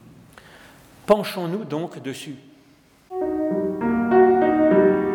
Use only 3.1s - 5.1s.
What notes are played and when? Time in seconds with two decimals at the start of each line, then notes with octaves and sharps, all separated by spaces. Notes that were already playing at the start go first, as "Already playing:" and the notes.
Already playing: F#4
3.21 D#4
3.51 G3
3.81 A#3
4.11 F#4
4.42 D#4
4.71 G3